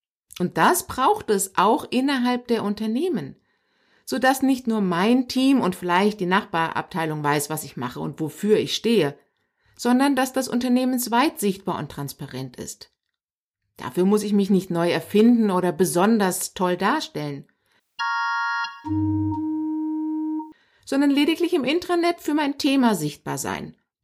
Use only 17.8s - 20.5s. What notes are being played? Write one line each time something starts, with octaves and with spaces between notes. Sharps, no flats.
A#5 C#6 F6 G#6 A#6
G2 D#4
D#4